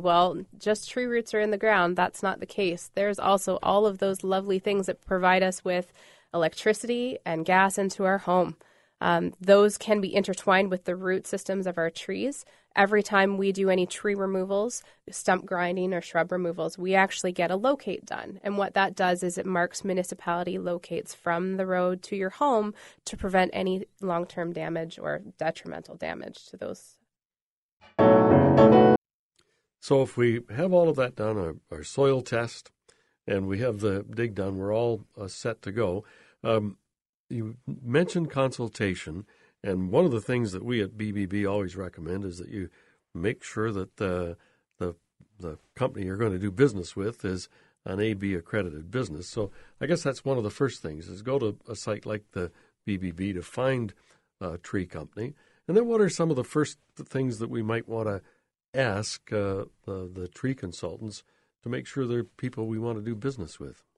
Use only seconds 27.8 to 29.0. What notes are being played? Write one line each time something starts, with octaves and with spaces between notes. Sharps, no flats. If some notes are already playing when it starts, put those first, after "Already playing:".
B1 A2 F#3 A4 C#5
F#1 E2 C#3
B1 A2 A3 A4 C#5
F#4 B4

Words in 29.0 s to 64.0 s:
So, if we have all of that done, our, our soil test, and we have the dig done, we're all uh, set to go. Um, you mentioned consultation. And one of the things that we at BBB always recommend is that you make sure that the the the company you're going to do business with is an AB accredited business. So I guess that's one of the first things is go to a site like the BBB to find a tree company. And then what are some of the first things that we might want to ask uh, the, the tree consultants to make sure they're people we want to do business with?